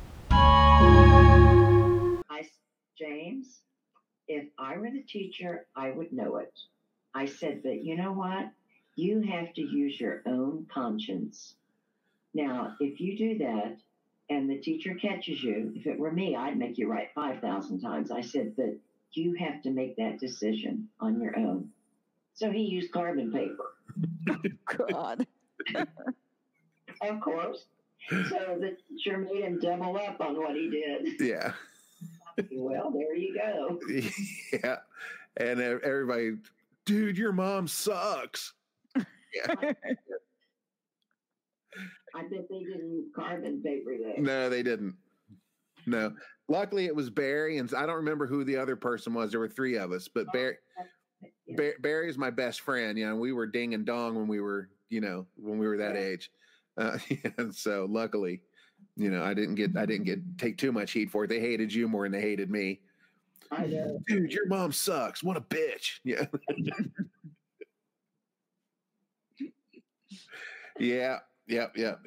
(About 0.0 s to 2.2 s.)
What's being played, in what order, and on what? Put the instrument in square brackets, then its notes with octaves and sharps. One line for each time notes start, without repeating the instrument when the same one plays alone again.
[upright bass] D2 [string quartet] C#5 D#5 G#5 [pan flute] B5
[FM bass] G#2 [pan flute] F4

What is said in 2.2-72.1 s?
I, s- James, if I were the teacher, I would know it. I said, but you know what? You have to use your own conscience. Now, if you do that and the teacher catches you, if it were me, I'd make you write 5,000 times. I said, but you have to make that decision on your own. So he used carbon paper, God. of course. So the teacher made him double up on what he did. yeah, well, there you go. yeah, and everybody, dude, your mom sucks. Yeah, I bet they didn't use carbon paper though. no, they didn't. No, luckily it was Barry, and I don't remember who the other person was. There were three of us, but Barry, Yeah. Bar- Barry is my best friend. You know, we were ding and dong when we were, you know, when we were that Yeah. age. Uh, and so luckily, you know, I didn't get I didn't get take too much heat for it. They hated you more than they hated me. I know. Dude, your mom sucks. What a bitch. Yeah. yeah. Yep. Yep.